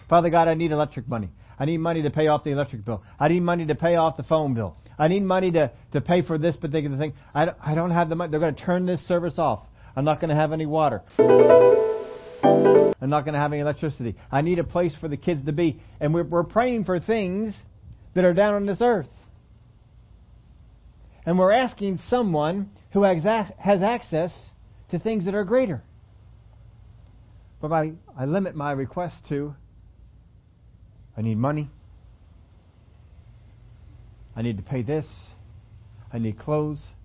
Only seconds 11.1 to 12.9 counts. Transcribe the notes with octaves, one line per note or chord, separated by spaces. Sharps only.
B2 B3 E4 A4
G4 B4
A4 D5
B4 E5
G4 B4
A4
D3 G3 B3 E4 D5 G5
G4 B4
A4 D5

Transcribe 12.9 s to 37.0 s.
I'm not going to have any electricity. I need a place for the kids to be. And we're, we're praying for things that are down on this earth. And we're asking someone who has, has access to things that are greater. But I, I limit my request to I need money. I need to pay this. I need clothes.